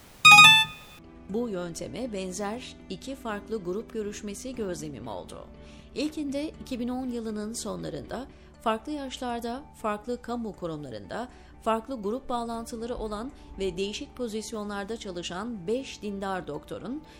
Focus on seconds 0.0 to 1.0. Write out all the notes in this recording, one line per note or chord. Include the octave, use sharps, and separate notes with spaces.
D#6
G#5
D#6
A5